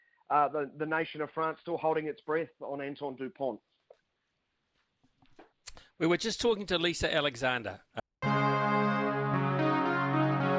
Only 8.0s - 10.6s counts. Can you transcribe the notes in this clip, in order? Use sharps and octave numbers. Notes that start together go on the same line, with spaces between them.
C#3 G#3 C5
C#3 F#3
D#4
F4
D#4
C#3 F#3 C#4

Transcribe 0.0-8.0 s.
uh, the, the nation of France still holding its breath on Antoine Dupont. We were just talking to Lisa Alexander,